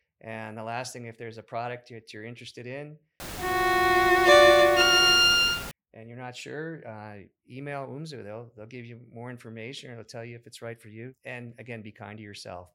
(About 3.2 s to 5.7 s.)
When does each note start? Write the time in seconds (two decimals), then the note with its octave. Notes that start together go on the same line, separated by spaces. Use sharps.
3.42 F4 F#4
4.26 D5
4.77 F6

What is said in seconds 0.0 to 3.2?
And the last thing, if there's a product that you're interested in